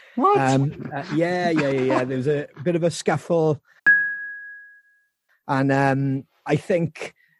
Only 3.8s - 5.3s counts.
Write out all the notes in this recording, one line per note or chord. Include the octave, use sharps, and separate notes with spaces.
G#6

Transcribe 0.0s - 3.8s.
what? Um, uh, yeah, yeah, yeah, yeah. There was a bit of a scuffle,